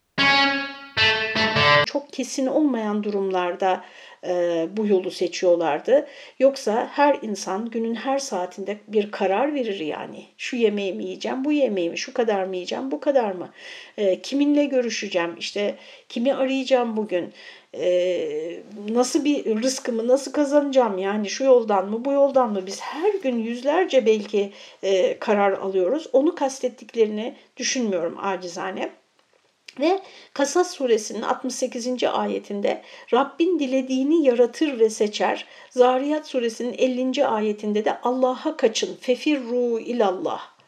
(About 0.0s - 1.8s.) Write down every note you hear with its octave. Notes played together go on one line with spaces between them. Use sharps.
C#4
A3
A3
D3